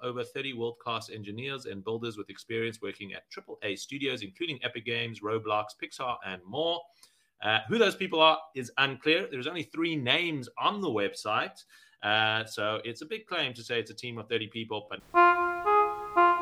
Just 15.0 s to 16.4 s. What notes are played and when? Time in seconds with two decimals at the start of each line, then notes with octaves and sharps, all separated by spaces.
15.15 F4
15.66 G#4
16.17 F4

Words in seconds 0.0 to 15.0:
over 30 world-class engineers and builders with experience working at AAA studios, including Epic Games, Roblox, Pixar, and more. Uh, who those people are is unclear. There's only three names on the website. Uh, so it's a big claim to say it's a team of 30 people, but